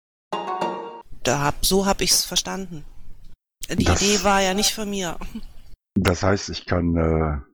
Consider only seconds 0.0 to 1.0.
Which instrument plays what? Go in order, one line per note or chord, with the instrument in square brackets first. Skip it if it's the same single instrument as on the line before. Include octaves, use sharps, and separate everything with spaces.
[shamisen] G#3 G#4 [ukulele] A#5
[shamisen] F#3 F#4
[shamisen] A#3 A#4 [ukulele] A#5